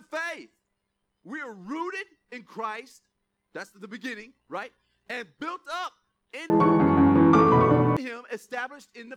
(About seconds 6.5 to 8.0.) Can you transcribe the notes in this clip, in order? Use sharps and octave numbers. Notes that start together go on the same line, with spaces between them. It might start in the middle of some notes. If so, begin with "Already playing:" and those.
Already playing: E3 G#3 A5
E3 C#6
F#2
F#2
E3
A3 D6
B2 B5
C#6
D4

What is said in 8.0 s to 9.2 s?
Him, established in the